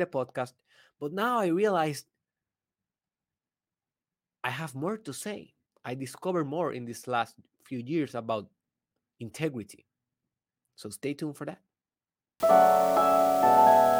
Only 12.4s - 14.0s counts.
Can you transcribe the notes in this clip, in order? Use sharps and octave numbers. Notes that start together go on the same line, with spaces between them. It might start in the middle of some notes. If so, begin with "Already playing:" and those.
E5
C#3 F#3 A3 D5 F#5
E5 G#5
B2 G#3 F#5 A5
A5
E5 G#5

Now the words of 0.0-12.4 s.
the podcast, but now I realized I have more to say. I discovered more in these last few years about integrity. So stay tuned for that.